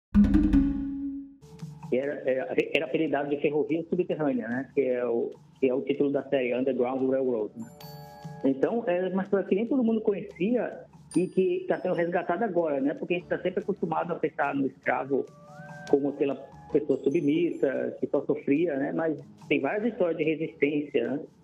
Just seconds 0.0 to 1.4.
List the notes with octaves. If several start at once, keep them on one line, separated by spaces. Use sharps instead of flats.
G#3
C4
D#4
B3
C#4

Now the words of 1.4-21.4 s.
Era, era, era apelidado de Ferrovia Subterrânea, né? Que é o, que é o título da série, Underground Railroad. Né? Então, é uma história que nem todo mundo conhecia e que está sendo resgatada agora, né? Porque a gente está sempre acostumado a pensar no escravo como aquela pessoa submissa, que só sofria, né? Mas tem várias histórias de resistência, né?